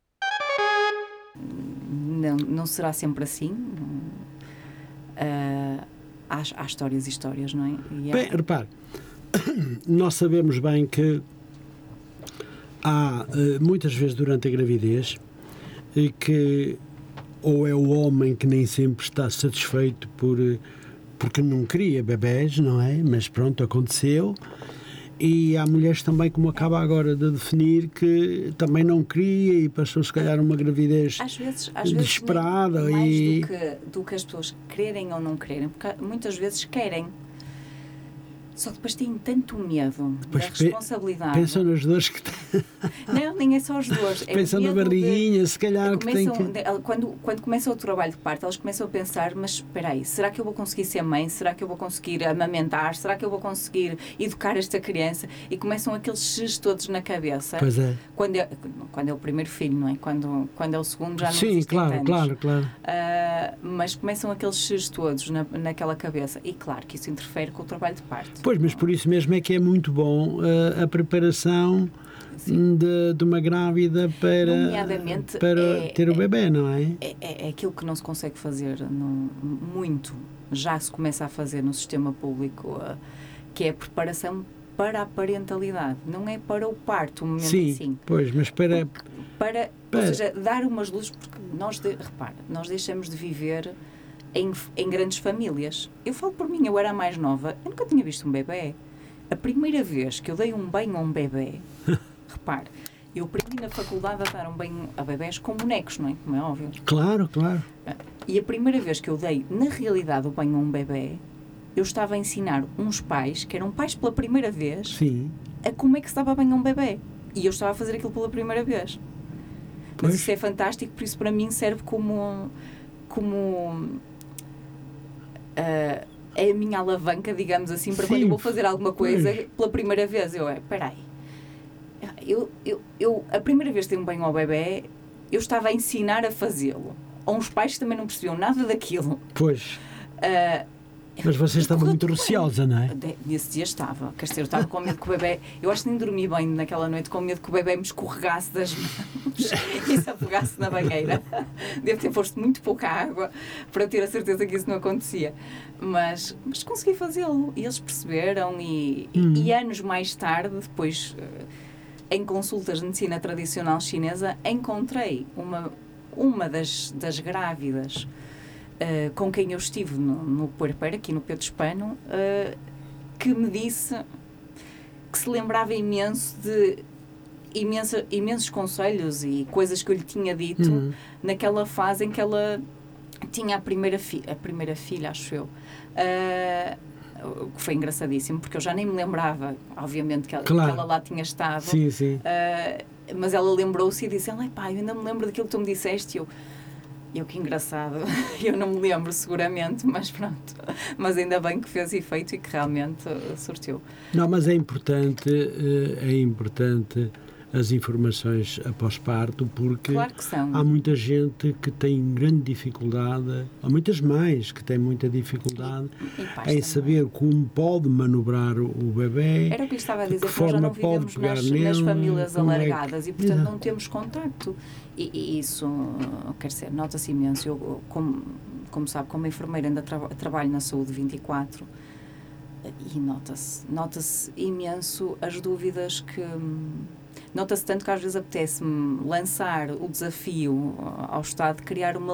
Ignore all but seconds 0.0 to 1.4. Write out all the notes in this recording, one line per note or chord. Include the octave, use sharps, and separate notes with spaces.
G5
G#5
D5
C#5
G#4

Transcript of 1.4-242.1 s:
não, não será sempre assim. Uh, há, há, histórias e histórias, não é? E Bem, repare, nós sabemos bem que há eh, muitas vezes durante a gravidez eh, que ou é o homem que nem sempre está satisfeito por eh, porque não queria bebés, não é? Mas pronto, aconteceu. E há mulheres também, como acaba agora de definir, que também não queria e passou se calhar uma gravidez às vezes, às desesperada. Vezes, mais e... do que, do que as pessoas quererem ou não quererem, porque muitas vezes querem só que depois têm tanto medo depois da responsabilidade. Pensam nas dores que têm. Não, nem é só as dores. É pensam na barriguinha, de, se calhar que tem que... quando, quando começa o trabalho de parto, elas começam a pensar, mas espera aí, será que eu vou conseguir ser mãe? Será que eu vou conseguir amamentar? Será que eu vou conseguir educar esta criança? E começam aqueles x's todos na cabeça. Pois é. Quando é, quando é o primeiro filho, não é? Quando, quando é o segundo já não Sim, claro, tantos. claro, claro. Uh, mas começam aqueles x's todos na, naquela cabeça. E claro que isso interfere com o trabalho de parto. Pois, mas por isso mesmo é que é muito bom uh, a preparação de, de, uma grávida para, para é, ter o bebê, não é? é? É, é? aquilo que não se consegue fazer no, muito, já se começa a fazer no sistema público, uh, que é a preparação para a parentalidade, não é para o parto, o momento Sim, assim. pois, mas para. Para, Para. ou seja, dar umas luzes, porque nós, de, repara, nós deixamos de viver em, em grandes famílias. Eu falo por mim, eu era a mais nova, eu nunca tinha visto um bebê. A primeira vez que eu dei um banho a um bebê, repare, eu aprendi na faculdade a dar um banho a bebés com bonecos, não é? Como é óbvio. Claro, claro. E a primeira vez que eu dei, na realidade, o banho a um bebê, eu estava a ensinar uns pais, que eram pais pela primeira vez, Sim. a como é que se dava banho a um bebê. E eu estava a fazer aquilo pela primeira vez. Mas Pois. isso é fantástico, por isso para mim serve como. como. ah, é a minha alavanca, digamos assim, para Sim, quando eu vou fazer alguma coisa pois. pela primeira vez. Eu, é, peraí. Eu, eu, eu, a primeira vez que dei um banho ao bebê, eu estava a ensinar a fazê-lo. A uns pais que também não percebiam nada daquilo. Pois. Ah, Mas você estava muito receosa, não é? Nesse dia estava, quer dizer, eu estava com medo que o bebê. Eu acho que nem dormi bem naquela noite, com medo que o bebê me escorregasse das mãos e se afogasse na banheira. Devo ter posto muito pouca água para ter a certeza que isso não acontecia. Mas, mas consegui fazê-lo e eles perceberam. E, e- Hum. e anos mais tarde, depois, eh, em consultas de medicina tradicional chinesa, encontrei uma, uma das, das grávidas. Uh, com quem eu estive no, no puerpeiro, aqui no Pedro Hispano, uh, que me disse que se lembrava imenso de imensa, imensos conselhos e coisas que eu lhe tinha dito Hum. naquela fase em que ela tinha a primeira, fi a primeira filha, acho eu. Uh, o que foi engraçadíssimo, porque eu já nem me lembrava, obviamente, que ela, Claro. que ela lá tinha estado. Sim, sim. Uh, mas ela lembrou-se e disse: Ai pá, eu ainda me lembro daquilo que tu me disseste. E eu, eu que engraçado, eu não me lembro seguramente, mas pronto. Mas ainda bem que fez efeito e que realmente uh, surtiu. Não, mas é importante, eh, é importante as informações após parto, porque Claro há muita gente que tem grande dificuldade, há muitas mães que têm muita dificuldade E pais em saber como pode manobrar o, o bebê. Era o que estava a dizer, que que nós já forma não pode vivemos pegar nas, nele, nas famílias como é que- alargadas e, portanto, Exato. não temos contacto. E, e isso, quer dizer, nota-se imenso. Eu, como, como sabe, como enfermeira ainda tra trabalho na saúde 24 uh, e nota-se, nota-se imenso as dúvidas que. Nota-se tanto que às vezes apetece-me lançar o desafio uh, ao Estado de criar uma